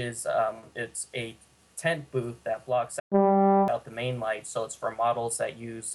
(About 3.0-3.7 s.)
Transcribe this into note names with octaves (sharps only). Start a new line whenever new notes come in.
G3